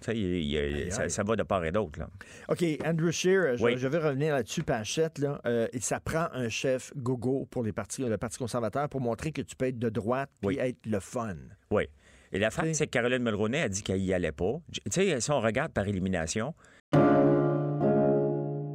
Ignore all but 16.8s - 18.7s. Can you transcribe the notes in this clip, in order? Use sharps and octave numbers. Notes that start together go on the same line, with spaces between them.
D3 G#3 C#4 F4
G#3 C#4 F4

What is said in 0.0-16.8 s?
Tu sais, ça, ça va de part et d'autre, là. OK, Andrew Scheer, je, Oui. je vais revenir là-dessus, Panchette. Là. Euh, ça prend un chef gogo pour les partis, le Parti conservateur pour montrer que tu peux être de droite puis Oui. être le fun. Oui. Et la T'sais. c'est que Caroline Mulroney a dit qu'elle y allait pas. Tu sais, si on regarde par élimination,